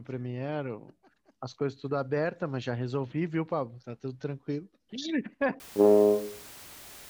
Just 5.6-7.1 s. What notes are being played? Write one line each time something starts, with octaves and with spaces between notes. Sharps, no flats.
G#2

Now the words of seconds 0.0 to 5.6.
o Premiere, as coisas tudo abertas, mas já resolvi, viu, Pablo? Tá tudo tranquilo.